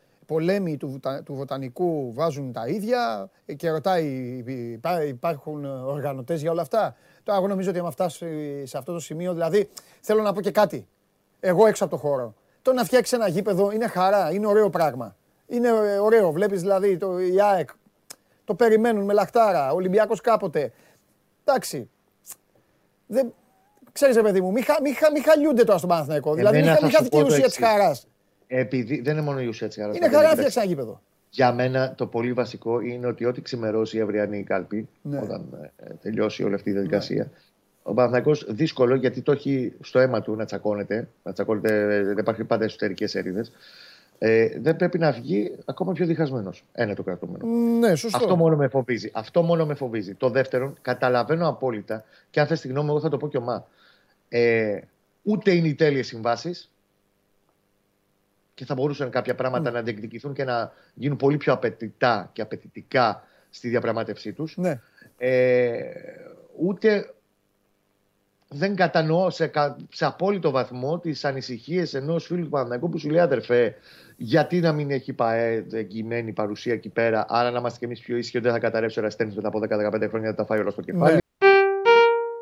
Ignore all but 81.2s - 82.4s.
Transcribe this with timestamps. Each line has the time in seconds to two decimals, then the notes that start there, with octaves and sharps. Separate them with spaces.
81.43 G4
81.86 A#4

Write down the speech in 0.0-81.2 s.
πολέμοι του, του βοτανικού βάζουν τα ίδια και ρωτάει υπάρχουν οργανωτές για όλα αυτά; Τώρα εγώ νομίζω ότι άμα φτάσει σε αυτό το σημείο, δηλαδή θέλω να πω και κάτι. Εγώ έξω από το χώρο. Το να φτιάξεις ένα γήπεδο είναι χαρά, είναι ωραίο πράγμα. Είναι ωραίο. Βλέπεις δηλαδή το η ΑΕΚ. Το περιμένουν με λαχτάρα. Ο Ολυμπιακός κάποτε. Εντάξει. Δεν, Ξέρεις, ρε παιδί μου, μην, μη, μη χαλιούνται τώρα στον Παναθηναϊκό. Δηλαδή, μην χαθεί η ουσία της χαράς. Επειδή δεν είναι μόνο η ουσία της χαράς. Είναι χαρά να φτιάξεις ένα γήπεδο. Για μένα το πολύ βασικό είναι ότι ό,τι ξημερώσει η αυριανή κάλπη, ναι. όταν ε, τελειώσει όλη αυτή η διαδικασία, ναι. Ο Παναθυνακό δύσκολο γιατί το έχει στο αίμα του να τσακώνεται. Να τσακώνεται, δεν υπάρχει πάντα εσωτερικές έρηδες. Ε, δεν πρέπει να βγει ακόμα πιο διχασμένος. Ένα το κρατούμενο. Ναι, σωστό. Αυτό μόνο με φοβίζει. Αυτό μόνο με φοβίζει. Το δεύτερο, καταλαβαίνω απόλυτα και αν θες τη γνώμη, εγώ θα το πω και ομά. Ε, ούτε είναι οι τέλειες συμβάσεις και θα μπορούσαν κάποια πράγματα mm. να διεκδικηθούν και να γίνουν πολύ πιο απαιτητά και απαιτητικά στη διαπραγμάτευσή τους. Ναι. Ε, ούτε δεν κατανοώ σε, σε απόλυτο βαθμό τις ανησυχίες ενός φίλου του Παναναναϊκού που σου λέει αδερφέ, γιατί να μην έχει ΠαΕ εγγυημένη παρουσία εκεί πέρα, άρα να είμαστε κι εμείς πιο ήσυχοι ότι δεν θα καταρρεύσει ο Ραστένη μετά από 10-15 χρόνια, δεν θα φάει όλο στο κεφάλι.